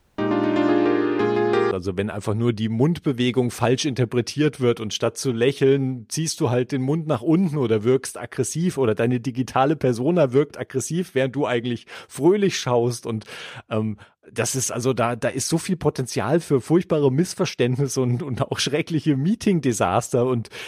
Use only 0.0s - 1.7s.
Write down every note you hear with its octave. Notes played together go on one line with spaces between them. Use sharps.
A#2 G#3 D#4 G4
D4 F4
D#4
D4 F4
F4 G#4
G4 A#4
A#2 G#3 F4 G#4
F4 G#4
G4 A#4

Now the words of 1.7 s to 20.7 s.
Also wenn einfach nur die Mundbewegung falsch interpretiert wird und statt zu lächeln, ziehst du halt den Mund nach unten oder wirkst aggressiv oder deine digitale Persona wirkt aggressiv, während du eigentlich fröhlich schaust und ähm, das ist also da, da ist so viel Potenzial für furchtbare Missverständnisse und, und auch schreckliche Meeting-Desaster und